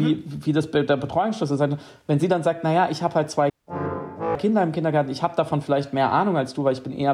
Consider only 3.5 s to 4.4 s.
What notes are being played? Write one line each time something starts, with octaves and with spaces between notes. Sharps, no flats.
F#2 D3 F3
A2 E3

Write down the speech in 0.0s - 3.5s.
wie, wie das der Betreuungsschlüssel ist, wenn sie dann sagt, naja, ich habe halt zwei